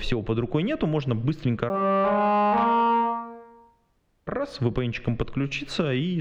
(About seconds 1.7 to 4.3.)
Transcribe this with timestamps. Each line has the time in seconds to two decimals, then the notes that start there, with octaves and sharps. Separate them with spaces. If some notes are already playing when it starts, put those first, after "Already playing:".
Already playing: G3
2.04 G#3
2.52 A#3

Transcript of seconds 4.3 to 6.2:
раз VPN-чиком подключиться и,